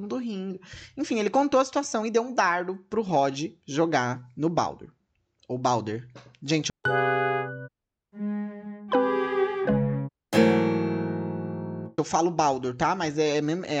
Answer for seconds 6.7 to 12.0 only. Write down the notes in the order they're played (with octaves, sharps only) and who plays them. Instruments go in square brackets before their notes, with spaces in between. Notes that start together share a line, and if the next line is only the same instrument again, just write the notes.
[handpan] C3 B4 D5 [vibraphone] G4 F5 [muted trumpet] G#4 [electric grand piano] F#6
[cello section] G#3
[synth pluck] C4 B4 B5 [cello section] G4 G#4
[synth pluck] G1 G#3 B4 [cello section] C#3
[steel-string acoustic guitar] G#2 E3 F#3 A3 A#4